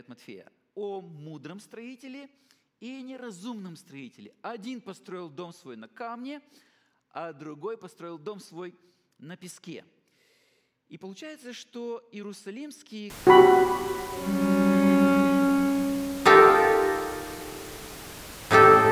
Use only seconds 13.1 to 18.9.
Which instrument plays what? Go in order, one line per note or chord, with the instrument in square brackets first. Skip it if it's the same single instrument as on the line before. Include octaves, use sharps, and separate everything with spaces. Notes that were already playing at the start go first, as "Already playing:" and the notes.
[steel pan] F#4 G4 B5
[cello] F#3 G3 [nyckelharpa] C#4
[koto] D#4 F4 G4 A4 A#4
A2 D#4 G4 A4